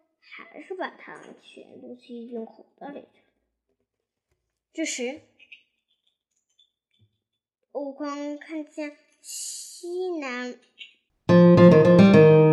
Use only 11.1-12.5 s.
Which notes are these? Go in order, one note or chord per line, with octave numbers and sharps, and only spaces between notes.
F3
F3
D#3
F3
G3
D#3